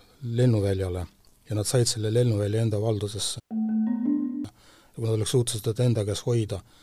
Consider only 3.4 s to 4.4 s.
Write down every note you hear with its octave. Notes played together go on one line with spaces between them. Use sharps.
A3
A3
B3
D4